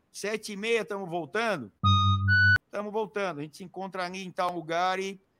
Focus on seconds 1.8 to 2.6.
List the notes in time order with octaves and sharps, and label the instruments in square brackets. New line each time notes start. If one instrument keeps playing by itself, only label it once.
[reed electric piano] G2 [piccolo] D#6
[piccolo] F#6